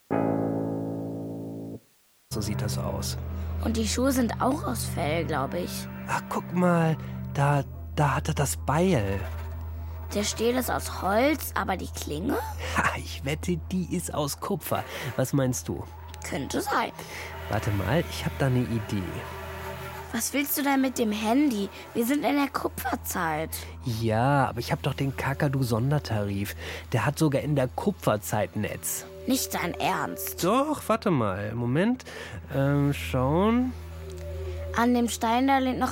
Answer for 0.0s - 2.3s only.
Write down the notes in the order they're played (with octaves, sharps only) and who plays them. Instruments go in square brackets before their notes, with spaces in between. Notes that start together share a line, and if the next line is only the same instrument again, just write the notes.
[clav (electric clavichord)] A1 G2 G#4 E5 F#5 G#5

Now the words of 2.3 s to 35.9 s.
So sieht das aus. Und die Schuhe sind auch aus Fell, glaube ich. Ach, guck mal, da, da hat er das Beil. Der Stiel ist aus Holz, aber die Klinge Ha, ich wette, die ist aus Kupfer. Was meinst du? könnte sein. Warte mal, ich habe da eine Idee. Was willst du denn mit dem Handy? Wir sind in der Kupferzeit. Ja, aber ich habe doch den Kakadu-Sondertarif. Der hat sogar in der Kupferzeit Netz. Nicht dein Ernst. Doch, warte mal. Moment. Ähm, schauen. An dem Stein da lehnt noch